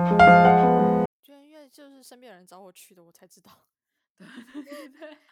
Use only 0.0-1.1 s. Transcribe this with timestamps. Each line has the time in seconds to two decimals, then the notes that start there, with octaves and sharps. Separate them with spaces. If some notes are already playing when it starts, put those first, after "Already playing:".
Already playing: F3
0.11 G#3
0.19 F5
0.27 F3
0.45 G#3 F#5
0.63 B3
0.79 G#3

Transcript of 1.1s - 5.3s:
就因为就是身边有人找我去的，我才知道。对对对，